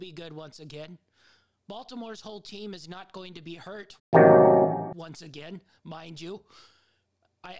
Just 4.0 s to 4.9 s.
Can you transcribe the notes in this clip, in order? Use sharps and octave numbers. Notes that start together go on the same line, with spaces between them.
A1 C3 D#3 F#3 A#3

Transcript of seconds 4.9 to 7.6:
once again, mind you. I,